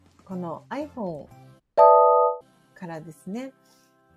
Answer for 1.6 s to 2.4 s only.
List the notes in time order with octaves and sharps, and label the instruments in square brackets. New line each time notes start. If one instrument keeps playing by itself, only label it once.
[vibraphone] B4 D#6 [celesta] D5 E5 A5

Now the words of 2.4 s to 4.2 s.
からですね、